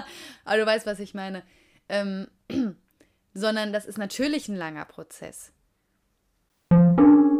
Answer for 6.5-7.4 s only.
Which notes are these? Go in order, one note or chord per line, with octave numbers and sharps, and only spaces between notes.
F3
C#4 D4 G#4 A#4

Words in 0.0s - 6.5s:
aber du weißt, was ich meine. Ähm, sondern das ist natürlich ein langer Prozess.